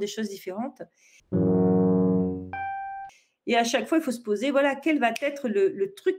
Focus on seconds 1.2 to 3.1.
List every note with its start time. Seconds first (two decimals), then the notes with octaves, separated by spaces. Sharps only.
1.33 F#2 A2 E3 F#3
2.53 G5